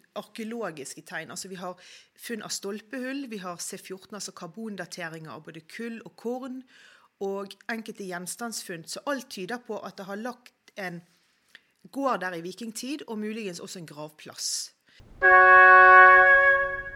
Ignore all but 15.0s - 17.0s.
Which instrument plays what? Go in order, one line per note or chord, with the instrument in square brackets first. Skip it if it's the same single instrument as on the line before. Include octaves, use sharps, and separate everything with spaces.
[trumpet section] F#4 [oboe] C#5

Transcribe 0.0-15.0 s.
arkeologiske tegn. Altså Vi har funn av stolpehull, vi har C14, altså karbondateringer av både kull og korn, og enkelte gjenstandsfunn. Så alt tyder på at det har lagt en går der i vikingtid, og muligens også en gravplass.